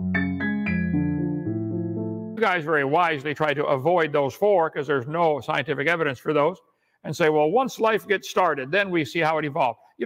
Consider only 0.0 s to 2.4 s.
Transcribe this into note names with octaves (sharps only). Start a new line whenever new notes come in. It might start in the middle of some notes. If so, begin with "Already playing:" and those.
Already playing: F#2
C#3 A6 C#7
G#3 G#6 B6
F2 B6 D7
D3
F3
A2
F3
A3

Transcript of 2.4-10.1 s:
guys very wisely try to avoid those four because there's no scientific evidence for those and say, well, once life gets started, then we see how it evolved. You